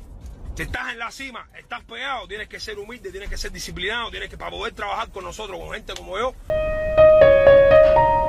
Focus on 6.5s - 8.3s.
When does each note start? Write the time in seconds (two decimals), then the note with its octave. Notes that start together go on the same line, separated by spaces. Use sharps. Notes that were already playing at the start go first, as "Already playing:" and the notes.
Already playing: D#5
6.98 D#5
7.21 C#5
7.47 C#5
7.71 D#5
7.96 A#5